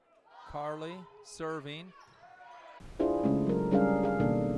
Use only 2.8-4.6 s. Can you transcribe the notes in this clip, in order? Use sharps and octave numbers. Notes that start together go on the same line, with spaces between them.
D4 E4 F4 G#4 C5
C#3 G#3 A3 C#4
F#3 A#4
G3 C#4 D4 G#4 A#4 F5
G#4 F5
B2 D#3 A#3 D4 A4